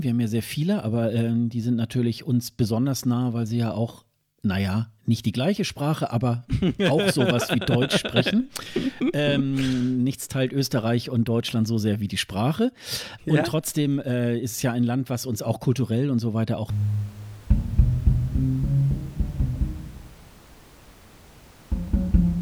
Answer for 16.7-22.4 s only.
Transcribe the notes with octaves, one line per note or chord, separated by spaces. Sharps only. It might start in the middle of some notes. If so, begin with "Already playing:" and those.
Already playing: G#2
A#2
B2
B2
C3
C#3
D#3
D3
B2
D#3
F3
F#3
F3